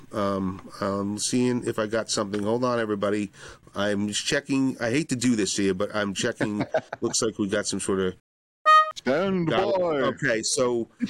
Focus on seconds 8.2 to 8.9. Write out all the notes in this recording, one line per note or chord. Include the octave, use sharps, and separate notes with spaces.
D#5